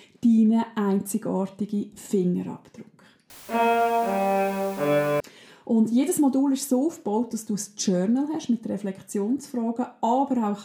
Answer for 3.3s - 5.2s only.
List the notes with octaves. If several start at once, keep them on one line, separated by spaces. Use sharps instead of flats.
A#3
G3
D3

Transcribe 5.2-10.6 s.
Und jedes Modul ist so aufgebaut, dass du ein Journal hast mit Reflexionsfragen, aber auch